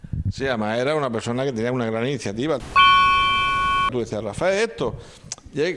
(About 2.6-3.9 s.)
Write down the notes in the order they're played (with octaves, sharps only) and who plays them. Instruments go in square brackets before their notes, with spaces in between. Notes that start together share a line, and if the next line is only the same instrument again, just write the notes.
[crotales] C#6 F#6 D7 G7